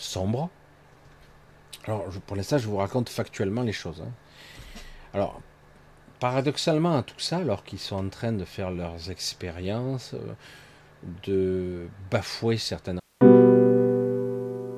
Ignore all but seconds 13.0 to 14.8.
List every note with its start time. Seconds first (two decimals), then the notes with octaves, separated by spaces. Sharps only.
13.21 B2 G3 B3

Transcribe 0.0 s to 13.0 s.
sombre. Alors, pour l'instant, je vous raconte factuellement les choses. Hein. Alors, paradoxalement à tout ça, alors qu'ils sont en train de faire leurs expériences, de bafouer certaines